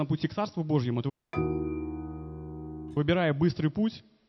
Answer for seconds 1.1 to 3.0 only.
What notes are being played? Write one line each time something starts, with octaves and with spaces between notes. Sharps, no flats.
D#2 D#3 E4 F#4 D#6 D7